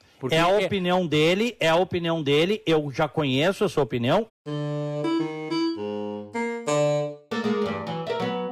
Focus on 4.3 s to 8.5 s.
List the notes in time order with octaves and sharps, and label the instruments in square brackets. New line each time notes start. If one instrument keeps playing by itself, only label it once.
[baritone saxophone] D3
E4
D#3
E4
G#2
A#3
D3
[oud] A#3 A4
G#3 A#3
E2 G2
E3 F#3
A#4 E5
F#3 B3